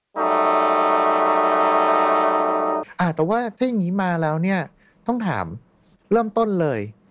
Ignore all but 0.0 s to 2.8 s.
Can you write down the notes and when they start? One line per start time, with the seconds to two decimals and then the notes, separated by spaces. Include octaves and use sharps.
0.17 F#2 G3 A3 D#4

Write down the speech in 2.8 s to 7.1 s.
อ่า แต่ว่าถ้าอย่างนี้มาแล้วเนี่ยต้องถามเริ่มต้นเลย